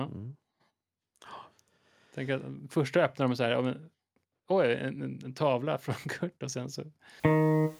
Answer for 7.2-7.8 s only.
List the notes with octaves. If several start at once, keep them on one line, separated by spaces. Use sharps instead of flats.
D#3